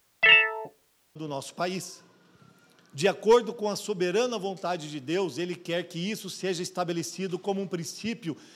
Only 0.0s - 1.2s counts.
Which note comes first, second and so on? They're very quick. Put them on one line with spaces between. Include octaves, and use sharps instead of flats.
E5 A4 A#5 A5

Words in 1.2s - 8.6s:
do nosso país. De acordo com a soberana vontade de Deus, Ele quer que isso seja estabelecido como um princípio